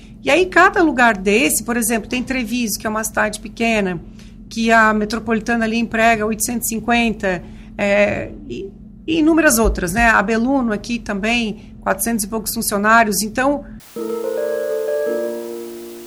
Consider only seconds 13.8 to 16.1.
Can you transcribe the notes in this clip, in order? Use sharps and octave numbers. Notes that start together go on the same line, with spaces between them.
A3 E4 A4 A#4
A#4
C5
D5
C5
A4
D5
A#3 D4 F4 A#4